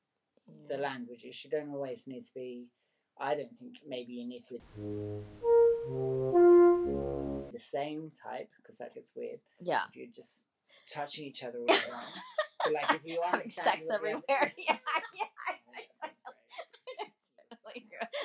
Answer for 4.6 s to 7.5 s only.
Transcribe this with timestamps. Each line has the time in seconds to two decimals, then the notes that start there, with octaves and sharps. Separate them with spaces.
4.75 G#2
5.43 A#4
5.85 C3
6.32 F4
6.85 C#2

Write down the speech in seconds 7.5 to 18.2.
the same type because that gets weird yeah if you're just touching each other all the time. but like if you having sex the other- everywhere yeah yeah Yeah, that. It's like you're-